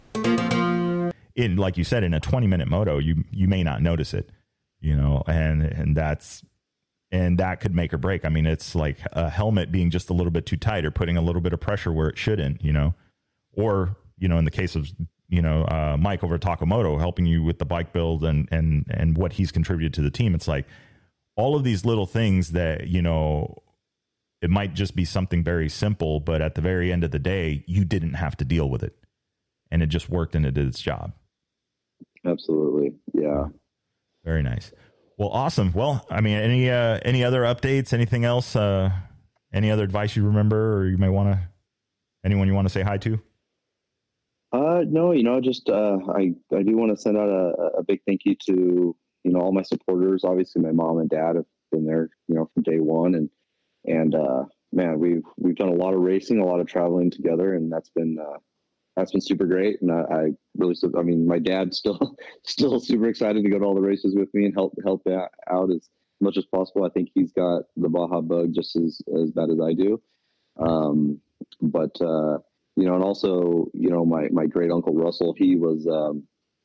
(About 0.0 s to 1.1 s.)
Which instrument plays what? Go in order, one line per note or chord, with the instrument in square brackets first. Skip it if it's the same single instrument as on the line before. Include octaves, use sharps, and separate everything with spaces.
[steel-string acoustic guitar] A3
[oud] F3 [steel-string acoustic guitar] A#3
[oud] F3 [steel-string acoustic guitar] C4
[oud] F3 [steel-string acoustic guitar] A#3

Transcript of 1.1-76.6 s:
in like you said in a 20 minute moto you you may not notice it you know and and that's and that could make or break. I mean, it's like a helmet being just a little bit too tight or putting a little bit of pressure where it shouldn't, you know, or you know, in the case of you know uh, Mike over at Takamoto helping you with the bike build and and and what he's contributed to the team. It's like all of these little things that you know it might just be something very simple, but at the very end of the day, you didn't have to deal with it, and it just worked and it did its job. Absolutely, yeah. Very nice. Well, awesome. Well, I mean, any uh, any other updates? Anything else? Uh, any other advice you remember, or you may want to anyone you want to say hi to? Uh, no, you know, just uh, I I do want to send out a, a big thank you to you know all my supporters. Obviously, my mom and dad have been there, you know, from day one, and and uh, man, we've we've done a lot of racing, a lot of traveling together, and that's been uh, that's been super great. And I, I really, I mean, my dad's still still super excited to go to all the races with me and help help out as much as possible. I think he's got the Baja bug just as as bad as I do. Um, but uh, you know, and also, you know, my my great uncle Russell, he was um,